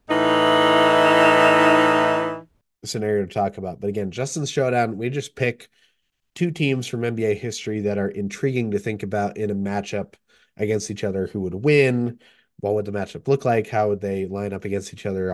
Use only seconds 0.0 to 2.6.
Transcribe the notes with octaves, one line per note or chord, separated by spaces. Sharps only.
A2 E3 D#4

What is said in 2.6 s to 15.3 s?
scenario to talk about. But again, Justin's Showdown, we just pick– two teams from NBA history that are intriguing to think about in a matchup against each other. Who would win? What would the matchup look like? How would they line up against each other?